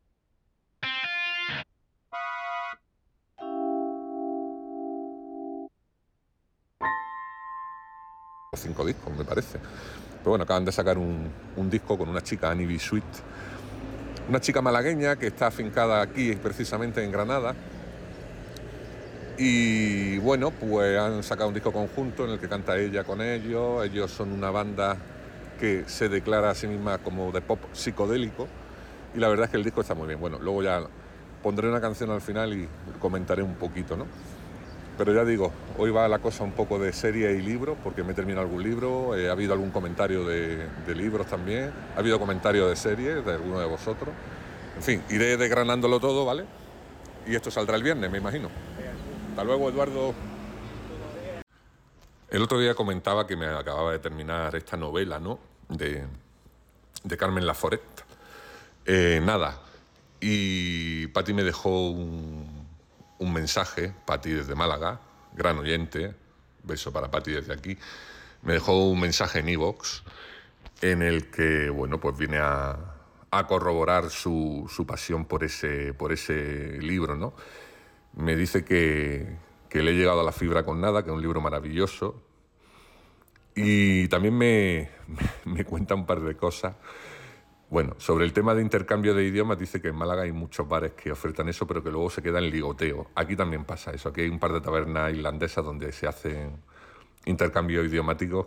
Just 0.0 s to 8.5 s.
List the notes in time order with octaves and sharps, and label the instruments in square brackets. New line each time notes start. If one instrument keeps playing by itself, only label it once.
[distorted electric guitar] C4
F4
C#2 D#3
[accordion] F5 B5 C#6 D#6 F#6
[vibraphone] C#4 E4 G4 E5 F5 G5
[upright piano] A5 C6 A6 A#6